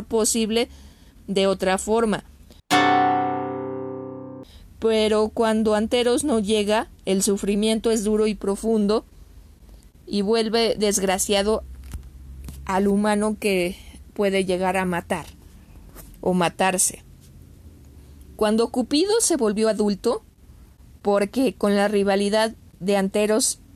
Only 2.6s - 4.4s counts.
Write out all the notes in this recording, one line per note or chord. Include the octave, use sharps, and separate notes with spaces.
G2 C3 F#4 A4 F#5 A#5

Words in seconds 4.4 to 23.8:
Pero cuando Anteros no llega, el sufrimiento es duro y profundo, y vuelve desgraciado al humano que puede llegar a matar o matarse. Cuando Cupido se volvió adulto, porque con la rivalidad de Anteros